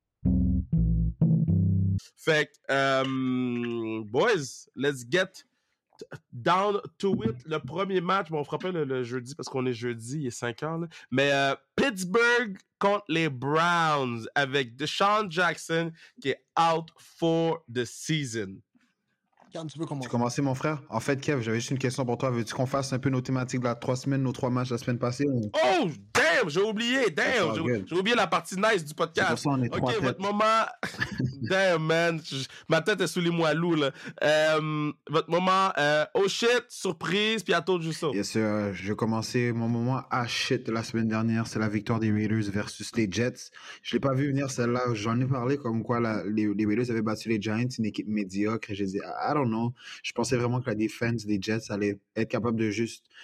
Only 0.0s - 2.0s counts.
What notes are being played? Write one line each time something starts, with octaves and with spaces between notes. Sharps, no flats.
E1 B1 F#3 C4
A#1 E3
C3 D#3 E3 A3
G2 E3